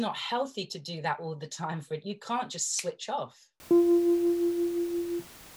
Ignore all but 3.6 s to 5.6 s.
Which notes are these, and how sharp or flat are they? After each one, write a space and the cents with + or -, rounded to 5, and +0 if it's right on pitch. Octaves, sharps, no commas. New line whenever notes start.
F4 -25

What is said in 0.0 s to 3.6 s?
not healthy to do that all the time for it. You can't just switch off.